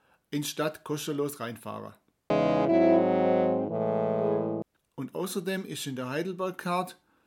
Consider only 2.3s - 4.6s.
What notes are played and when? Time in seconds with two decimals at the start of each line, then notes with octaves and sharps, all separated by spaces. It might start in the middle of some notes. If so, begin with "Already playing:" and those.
Already playing: E2 C#3 E3 G#3 D#4
2.66 G#2 F#3 C4 D#4 E4
3.68 A2 E3 G#3
4.19 G#4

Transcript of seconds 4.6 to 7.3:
Und außerdem ist in der Heidelberg Card